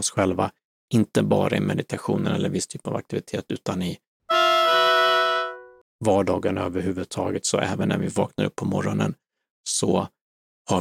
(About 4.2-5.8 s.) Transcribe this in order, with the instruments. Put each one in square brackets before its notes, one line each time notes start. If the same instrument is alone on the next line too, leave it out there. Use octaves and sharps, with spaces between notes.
[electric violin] F4 F5 [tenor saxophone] E5
[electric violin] F#4 B4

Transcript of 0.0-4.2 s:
oss själva, inte bara i meditationen eller viss typ av aktivitet, utan i